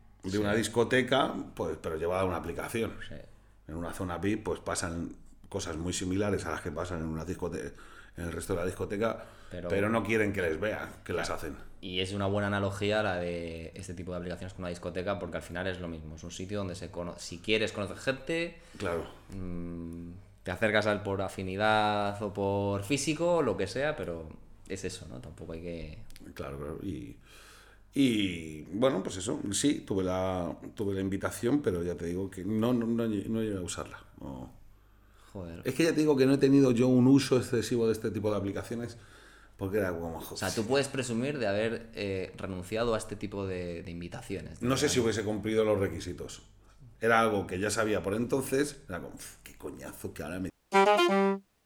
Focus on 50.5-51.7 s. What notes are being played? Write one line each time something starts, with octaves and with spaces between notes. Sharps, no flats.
G3
G#3
F4
G3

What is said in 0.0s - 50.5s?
de una discoteca, pues, pero llevada a una aplicación. sí. En una zona VIP, pues pasan cosas muy similares a las que pasan en una discoteca, en el resto de la discoteca, Pero- pero, no quieren que les vean, que las hacen. Y es una buena analogía la de este tipo de aplicaciones con una discoteca, porque al final es lo mismo. Es un sitio donde se cono si quieres conocer gente, Claro. mm, te acercas al por afinidad o por físico, lo que sea, pero es eso, ¿no? Tampoco hay que... Claro, claro. Y, y bueno, pues eso, sí, tuve la, tuve la invitación, pero ya te digo que no, no, no, no llegué a usarla. no. Joder. Es que ya te digo que no he tenido yo un uso excesivo de este tipo de aplicaciones porque era como... O sea, tú puedes presumir de haber eh, renunciado a este tipo de, de invitaciones. No sé si hubiese cumplido los requisitos. Era algo que ya sabía por entonces, era como, "Uf, qué coñazo que ahora me